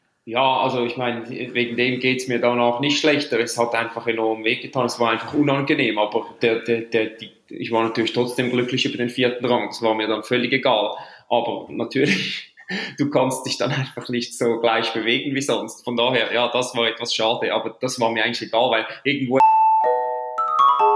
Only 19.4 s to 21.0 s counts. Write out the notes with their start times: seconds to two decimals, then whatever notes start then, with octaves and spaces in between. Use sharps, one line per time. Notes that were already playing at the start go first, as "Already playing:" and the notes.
Already playing: A5
19.81 B4 D#5 F#5
20.38 E6
20.48 D#6
20.59 C#6
20.68 B5
20.79 G#4 D#5 F#5 A5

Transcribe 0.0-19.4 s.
Ja, also ich meine, wegen dem geht's mir dann auch nicht schlechter. Es hat einfach enorm wehgetan. Es war einfach unangenehm, aber der, der, der, die, ich war natürlich trotzdem glücklich über den vierten Rang. Das war mir dann völlig egal. Aber natürlich, du kannst dich dann einfach nicht so gleich bewegen wie sonst. Von daher, ja, das war etwas schade, aber das war mir eigentlich egal, weil irgendwo